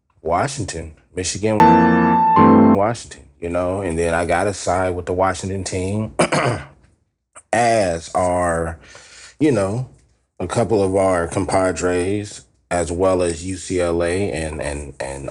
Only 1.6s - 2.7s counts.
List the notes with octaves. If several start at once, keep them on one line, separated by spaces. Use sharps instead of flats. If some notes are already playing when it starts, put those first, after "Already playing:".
Already playing: F2 E3 A#3 A5
G2 E3 A3 C4 C6